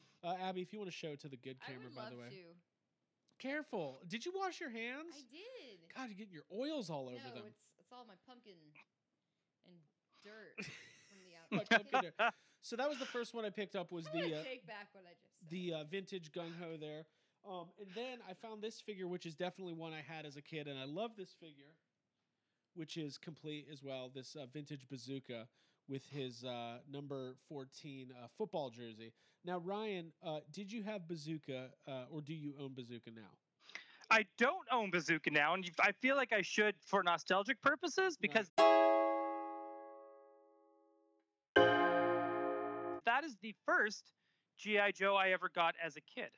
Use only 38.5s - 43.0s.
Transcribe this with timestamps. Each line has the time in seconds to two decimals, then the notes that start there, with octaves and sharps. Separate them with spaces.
38.58 E4 G#4 C#5
41.56 A#1 F4 G#4 C5 G6 F#7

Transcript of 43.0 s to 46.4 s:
that is the first GI Joe I ever got as a kid.